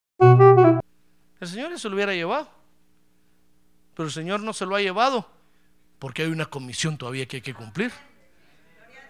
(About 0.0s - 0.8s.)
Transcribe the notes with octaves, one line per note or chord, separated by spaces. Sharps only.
B2 F#4
G4
F#4
E4